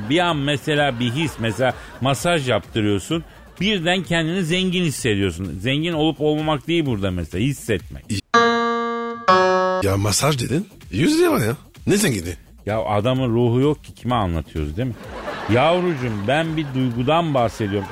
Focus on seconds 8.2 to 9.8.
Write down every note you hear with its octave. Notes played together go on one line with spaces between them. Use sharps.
A#3
F#3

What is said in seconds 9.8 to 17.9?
Ya masaj dedin. Yüz lira var ya. Ne zengini? Ya adamın ruhu yok ki kime anlatıyoruz değil mi? Yavrucuğum ben bir duygudan bahsediyorum.